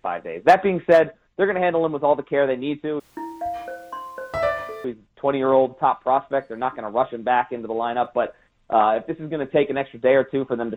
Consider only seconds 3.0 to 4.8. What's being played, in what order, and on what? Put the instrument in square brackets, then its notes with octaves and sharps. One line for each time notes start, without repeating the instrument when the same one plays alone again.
[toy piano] E4
F5
C5
C6
C5
[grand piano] E5
[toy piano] C5 [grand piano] D5
[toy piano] A4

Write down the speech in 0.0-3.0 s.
five days. That being said, they're going to handle him with all the care they need to.